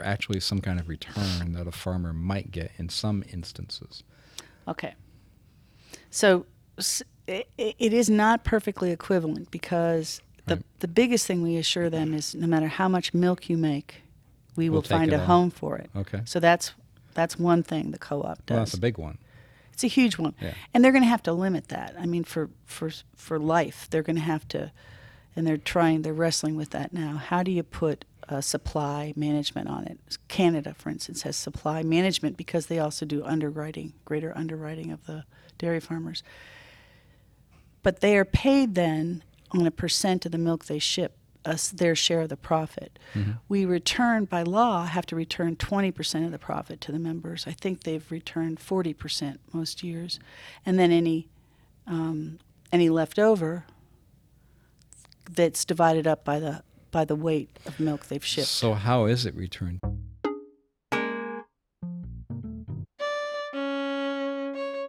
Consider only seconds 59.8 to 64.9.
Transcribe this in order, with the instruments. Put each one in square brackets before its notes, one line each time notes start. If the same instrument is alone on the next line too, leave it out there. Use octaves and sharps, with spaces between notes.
[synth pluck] C2 G#2
C#4 D4 G#4
[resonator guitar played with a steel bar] G#3 A#3 [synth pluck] C#4
[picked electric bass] F3
A#1
G#2 C3 A#3
D#1 A3
F#1 G2 B2 D#3
[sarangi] D5
C#4
C#5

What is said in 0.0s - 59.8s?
actually some kind of return that a farmer might get in some instances? Okay. So s- it is not perfectly equivalent because the, Right. the biggest thing we assure them is no matter how much milk you make, we We'll will find a all. home for it. Okay. So that's that's one thing the co-op does. Well, that's a big one. It's a huge one, Yeah. and they're going to have to limit that. I mean, for for for life, they're going to have to, and they're trying. They're wrestling with that now. How do you put uh, supply management on it? Canada, for instance, has supply management because they also do underwriting, greater underwriting of the dairy farmers. But they are paid then on a percent of the milk they ship, us their share of the profit. We return by law have to return 20% of the profit to the members. I think they've returned 40% most years, and then any um, any left over that's divided up by the by the weight of milk they've shipped. So how is it returned